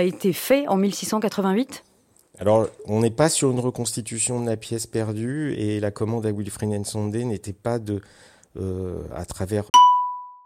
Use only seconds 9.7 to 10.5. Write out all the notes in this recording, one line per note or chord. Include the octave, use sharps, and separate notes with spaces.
B5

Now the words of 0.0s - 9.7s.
été fait en 1688 alors, on n'est pas sur une reconstitution de la pièce perdue et la commande à Wilfried Nsondé n'était pas de, euh, à travers